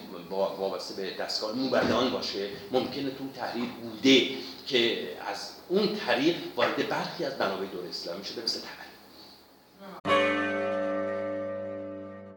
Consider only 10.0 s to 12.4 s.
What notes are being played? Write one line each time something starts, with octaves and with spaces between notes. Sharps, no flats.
G2 A3 C#5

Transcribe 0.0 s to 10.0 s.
وابسته به دستگاه موبدان باشه. ممکنه تو تحلیل بوده که از اون طریق وارد برخی از منابع دور اسلامی شده مثل تبری